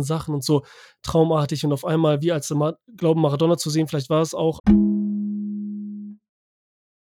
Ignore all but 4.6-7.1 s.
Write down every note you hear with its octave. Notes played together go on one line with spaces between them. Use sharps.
G#3 E4